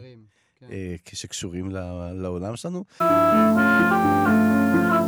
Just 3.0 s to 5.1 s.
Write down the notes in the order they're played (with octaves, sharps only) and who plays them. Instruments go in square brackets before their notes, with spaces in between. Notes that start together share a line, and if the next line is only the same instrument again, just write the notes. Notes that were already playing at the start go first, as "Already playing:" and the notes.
Already playing: [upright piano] F3 [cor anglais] E4
[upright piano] G2
A3
[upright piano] C#4 [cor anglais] F4
[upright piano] F3
[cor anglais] G4
[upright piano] G2
[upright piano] A3 [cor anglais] F4
[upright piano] C#4
F3
[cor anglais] E4